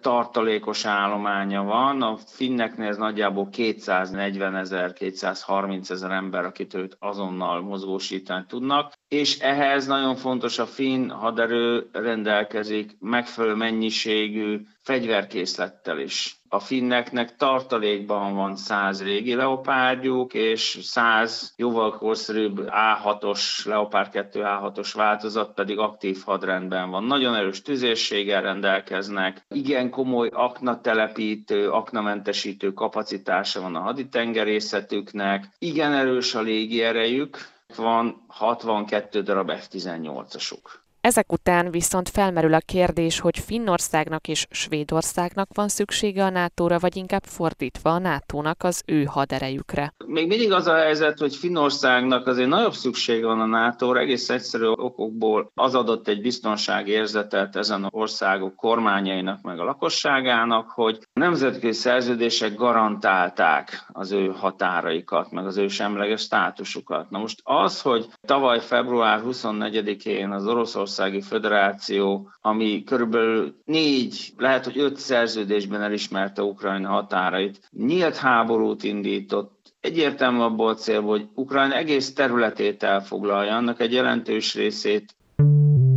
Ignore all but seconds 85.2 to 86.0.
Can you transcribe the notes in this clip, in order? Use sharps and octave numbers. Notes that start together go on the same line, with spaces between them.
D3
B2
C3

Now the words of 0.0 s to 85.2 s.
tartalékos állománya van, a finneknél ez nagyjából 240 ezer, 230 ezer ember, akit őt azonnal mozgósítani tudnak, és ehhez nagyon fontos a finn haderő lőszerő rendelkezik megfelelő mennyiségű fegyverkészlettel is. A finneknek tartalékban van 100 régi leopárdjuk, és 100 jóval korszerűbb A6-os, Leopard 2 A6-os változat pedig aktív hadrendben van. Nagyon erős tüzérséggel rendelkeznek, igen komoly aknatelepítő, aknamentesítő kapacitása van a haditengerészetüknek, igen erős a légierejük, van 62 darab F-18-asuk. Ezek után viszont felmerül a kérdés, hogy Finnországnak és Svédországnak van szüksége a NATO-ra, vagy inkább fordítva a NATO-nak az ő haderejükre. Még mindig az a helyzet, hogy Finnországnak azért nagyobb szüksége van a NATO-ra, egész egyszerű okokból az adott egy biztonsági érzetet ezen országok kormányainak meg a lakosságának, hogy a nemzetközi szerződések garantálták az ő határaikat, meg az ő semleges státusukat. Na most az, hogy tavaly február 24-én az Oroszország Magyarországi Föderáció, ami körülbelül négy, lehet, hogy öt szerződésben elismerte Ukrajna határait, nyílt háborút indított, egyértelmű abból a cél, hogy Ukrajna egész területét elfoglalja, annak egy jelentős részét